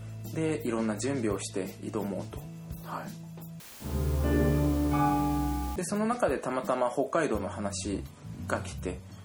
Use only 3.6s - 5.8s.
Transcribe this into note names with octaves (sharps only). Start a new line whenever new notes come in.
D2 C3
A#1 D4
D3
C2 F#5 G#5 D6